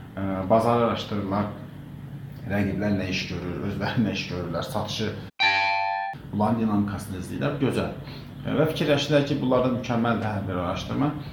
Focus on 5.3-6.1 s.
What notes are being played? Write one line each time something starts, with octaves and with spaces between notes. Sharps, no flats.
G5 A5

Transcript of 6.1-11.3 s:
bunların dinamikasını izləyirlər, gözəl. Və fikirləşdilər ki, bunlarda mükəmməl hər bir araşdırma,